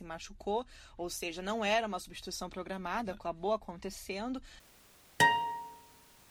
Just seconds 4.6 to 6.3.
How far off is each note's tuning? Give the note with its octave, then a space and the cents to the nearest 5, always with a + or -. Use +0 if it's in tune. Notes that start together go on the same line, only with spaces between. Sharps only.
A#5 +10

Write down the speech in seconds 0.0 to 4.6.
machucou, ou seja, não era uma substituição programada, é. acabou acontecendo,